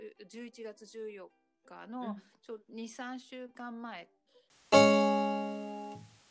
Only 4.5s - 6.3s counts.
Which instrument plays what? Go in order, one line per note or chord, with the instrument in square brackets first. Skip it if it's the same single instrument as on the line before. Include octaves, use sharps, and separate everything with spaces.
[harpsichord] G#3 C#4 C#5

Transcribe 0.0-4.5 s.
10、11月14 日のちょ、うん、2、3週間前